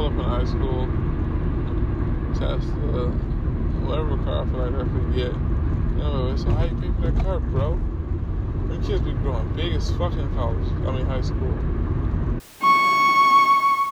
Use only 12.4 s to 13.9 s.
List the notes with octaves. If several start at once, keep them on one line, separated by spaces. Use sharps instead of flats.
C#6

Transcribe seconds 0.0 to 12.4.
pull up in high school, Tesla, uh, whatever car I feel like I could get. Anyway, so how you pay for that car, bro? Them kids be growing big as fucking college. I mean high school.